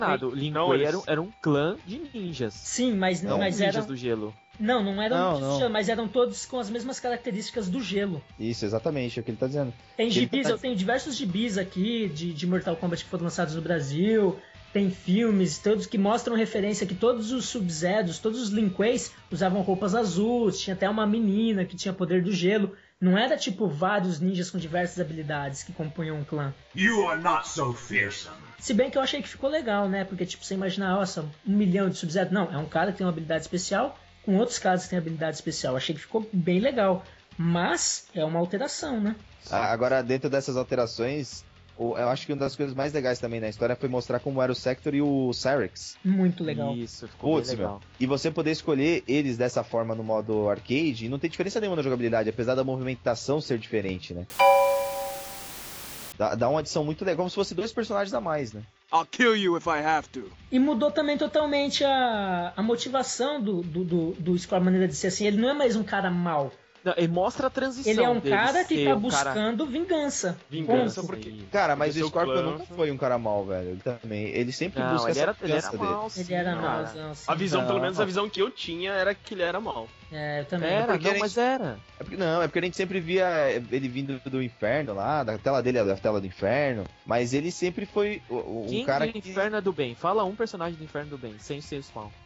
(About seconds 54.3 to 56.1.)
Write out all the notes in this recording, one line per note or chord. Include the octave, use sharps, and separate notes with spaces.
C#5 G5 B5